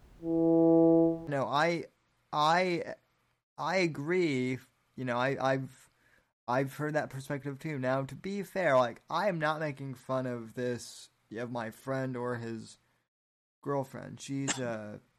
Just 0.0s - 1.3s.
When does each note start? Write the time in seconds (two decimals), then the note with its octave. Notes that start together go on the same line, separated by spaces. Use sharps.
0.22 E3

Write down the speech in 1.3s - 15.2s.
no, I, I, I agree. You know, I, I've, I've heard that perspective too. Now, to be fair, like I am not making fun of this of my friend or his girlfriend. She's a,